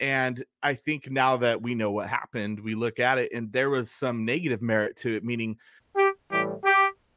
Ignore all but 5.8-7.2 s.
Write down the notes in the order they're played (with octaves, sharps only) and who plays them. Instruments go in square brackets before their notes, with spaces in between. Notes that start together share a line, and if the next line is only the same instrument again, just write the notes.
[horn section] G4
A2 E3 G3 G4
G4